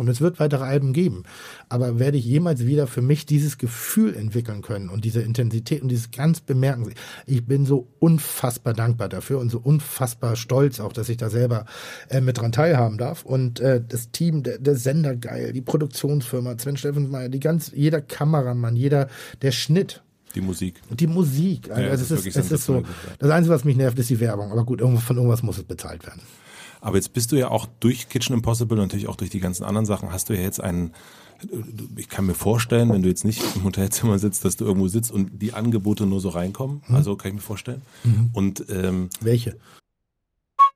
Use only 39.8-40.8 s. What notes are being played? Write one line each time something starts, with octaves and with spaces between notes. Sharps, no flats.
C#6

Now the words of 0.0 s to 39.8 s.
Und es wird weitere Alben geben. Aber werde ich jemals wieder für mich dieses Gefühl entwickeln können und diese Intensität und dieses ganz bemerken. Ich bin so unfassbar dankbar dafür und so unfassbar stolz auch, dass ich da selber äh, mit dran teilhaben darf. Und äh, das Team, der, der Sender geil, die Produktionsfirma, Sven Steffensmeier, die ganz, jeder Kameramann, jeder, der Schnitt, die Musik. Die Musik. Also ja, es ist, es ist so. Das Einzige, was mich nervt, ist die Werbung. Aber gut, von irgendwas muss es bezahlt werden. Aber jetzt bist du ja auch durch Kitchen Impossible und natürlich auch durch die ganzen anderen Sachen hast du ja jetzt einen, ich kann mir vorstellen, wenn du jetzt nicht im Hotelzimmer sitzt, dass du irgendwo sitzt und die Angebote nur so reinkommen. Mhm. Also kann ich mir vorstellen. Mhm. Und ähm, welche?